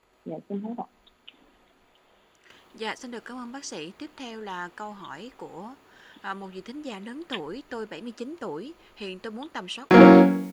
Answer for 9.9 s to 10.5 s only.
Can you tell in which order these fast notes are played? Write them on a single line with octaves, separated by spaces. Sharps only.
F#3 A#3 E3 C#4